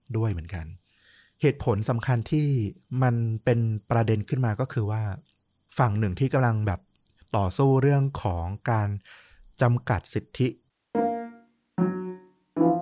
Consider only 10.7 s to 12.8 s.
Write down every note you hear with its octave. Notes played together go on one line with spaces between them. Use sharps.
A#3
F#3
E3
F3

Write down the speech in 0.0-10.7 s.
ด้วยเหมือนกันเหตุผลสำคัญที่มันเป็นประเด็นขึ้นมาก็คือว่าฝั่งหนึ่งที่กำลังแบบต่อสู้เรื่องของการจำกัดสิทธิ